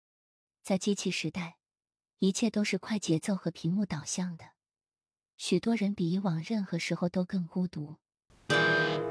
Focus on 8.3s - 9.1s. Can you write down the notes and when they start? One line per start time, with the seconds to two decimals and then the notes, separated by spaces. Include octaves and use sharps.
8.50 A#2 D#3 E3 F4 G#4 D5 G6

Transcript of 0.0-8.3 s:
在机器时代，一切都是快节奏和屏幕导向的。许多人比以往任何时候都更孤独，